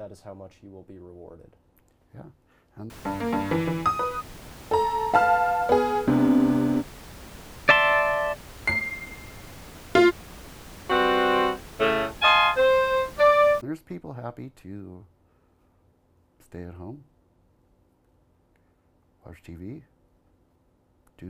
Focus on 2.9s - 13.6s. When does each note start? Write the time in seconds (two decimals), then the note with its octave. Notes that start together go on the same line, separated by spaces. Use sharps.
3.05 G2
3.20 A#3
3.33 G2
3.51 E3
3.67 E3
3.86 D#6
3.99 B4
4.71 A4 A#5
5.14 B4 F5 A5 F6
5.69 B3 G#4
6.08 C3 B3 C4 D4
7.69 D5 E5 A5 C6
8.67 C7
9.95 F4
10.90 G3 C4 F#4 B4 C5
11.79 A2 C#3 A3
12.22 D#5 F5 G#5 A5 C6
12.57 C5
13.19 D5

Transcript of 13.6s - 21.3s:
there's people happy to stay at home, watch TV, do